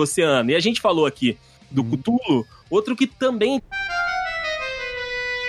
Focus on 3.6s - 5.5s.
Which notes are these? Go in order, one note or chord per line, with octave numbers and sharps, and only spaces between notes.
G5
F5
F#5
E5
D#5
C5
B4
B4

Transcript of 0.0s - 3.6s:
oceano. E a gente falou aqui do Cthulhu, outro que também